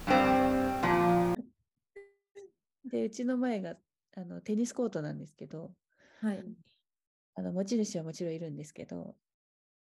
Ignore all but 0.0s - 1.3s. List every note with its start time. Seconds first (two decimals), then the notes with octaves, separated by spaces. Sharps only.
0.07 G2 G3 C4
0.83 A#2 F3